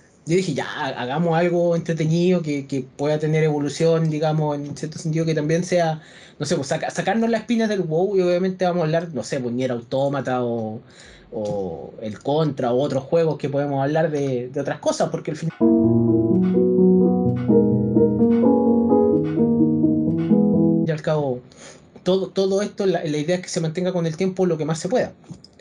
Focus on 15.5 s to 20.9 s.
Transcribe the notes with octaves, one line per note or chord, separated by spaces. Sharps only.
A#3 E4
A#2
A#3 E4
F#3
B3 F#4
F#3
B3 F#4
B2
G#3 D#4 A#4
B2
G#3 D#4 A#4
A#3
C#4 G#4 B4
A#3
C#4 G#4 B4
D#3
A#3 D#4
D#3
A#3 D#4
E3
G#3 B3
E3